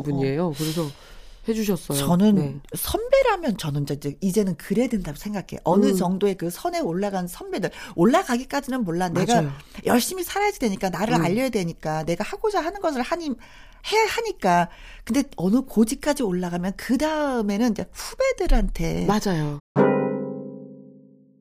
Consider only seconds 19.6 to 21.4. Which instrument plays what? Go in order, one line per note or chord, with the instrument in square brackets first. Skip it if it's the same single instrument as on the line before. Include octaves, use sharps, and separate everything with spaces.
[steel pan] D3 G3 G#3 C4 A#4 B4